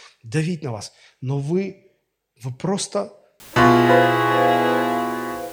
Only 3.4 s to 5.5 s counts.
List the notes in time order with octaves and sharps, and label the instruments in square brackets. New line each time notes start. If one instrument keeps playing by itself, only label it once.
[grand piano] B2 F4 [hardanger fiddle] E4 G#4
[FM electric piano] B4 C5 F5